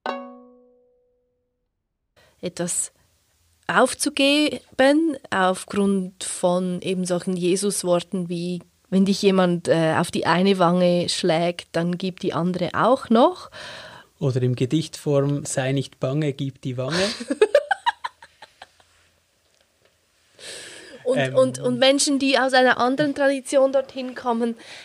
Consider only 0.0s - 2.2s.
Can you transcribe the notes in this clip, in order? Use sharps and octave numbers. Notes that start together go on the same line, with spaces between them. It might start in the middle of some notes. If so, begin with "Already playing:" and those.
B3 C#5